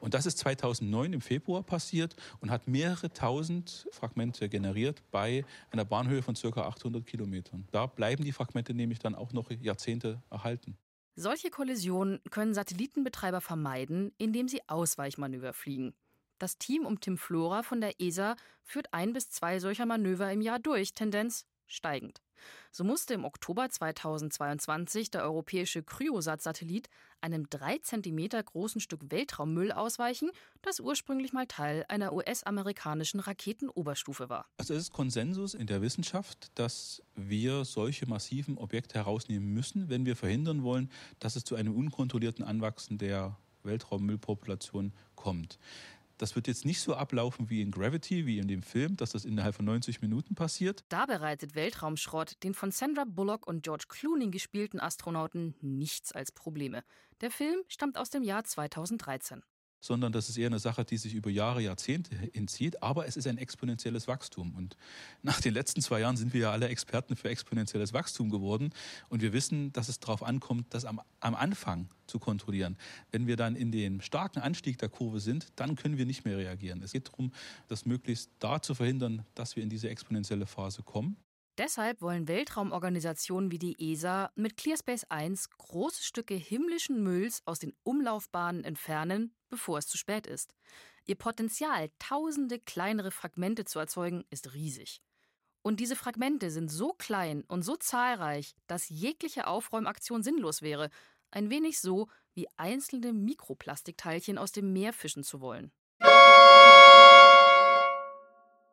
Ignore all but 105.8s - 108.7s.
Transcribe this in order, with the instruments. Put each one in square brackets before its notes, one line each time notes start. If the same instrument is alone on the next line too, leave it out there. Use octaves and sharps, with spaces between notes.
[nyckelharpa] C#5 F5